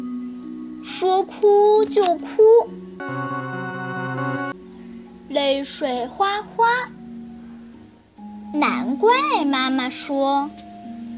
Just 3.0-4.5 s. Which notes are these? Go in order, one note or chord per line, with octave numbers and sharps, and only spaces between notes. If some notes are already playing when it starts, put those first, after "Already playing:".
Already playing: C#4 F#4
C3
C3
F#3
C3
C3
C#4 F#4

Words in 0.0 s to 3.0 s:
说哭就哭，